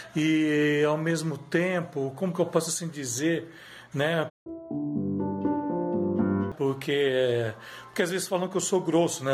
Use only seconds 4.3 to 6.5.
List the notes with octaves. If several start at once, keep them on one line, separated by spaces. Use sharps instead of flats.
E4
D3
G2
D4
D4
F3
G2
G2